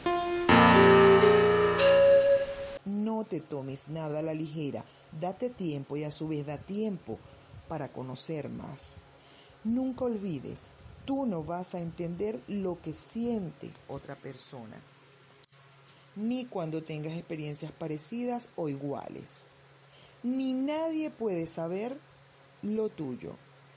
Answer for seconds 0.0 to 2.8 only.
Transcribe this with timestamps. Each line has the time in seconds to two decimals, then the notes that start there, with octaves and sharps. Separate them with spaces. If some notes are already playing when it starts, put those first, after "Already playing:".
0.06 F4
0.49 F2 A#2
0.73 G4
1.20 G#4
1.78 C#5